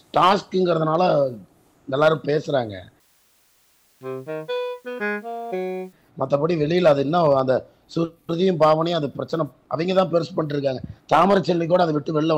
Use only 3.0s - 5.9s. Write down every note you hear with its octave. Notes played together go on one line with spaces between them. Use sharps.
C3
D#3
B4
B3
G#3
A#3
F#3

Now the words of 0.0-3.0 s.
டாஸ்க்குங்கிறதுனால எல்லாரும் பேசுறாங்க.